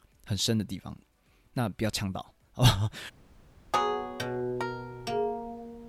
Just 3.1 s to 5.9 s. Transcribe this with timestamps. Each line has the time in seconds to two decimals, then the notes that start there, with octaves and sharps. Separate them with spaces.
3.74 F#3 B3 G#4
4.20 B2
4.61 A#4
5.07 A#3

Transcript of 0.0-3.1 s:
很深的地方，那不要呛到，好吧？